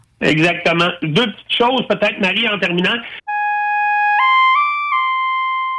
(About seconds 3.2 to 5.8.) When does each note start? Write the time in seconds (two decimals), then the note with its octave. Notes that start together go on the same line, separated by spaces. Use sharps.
3.28 G#5
4.19 C6
4.55 D6
4.92 C6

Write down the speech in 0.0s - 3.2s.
Exactement. Deux petites choses, peut-être, Marie, en terminant.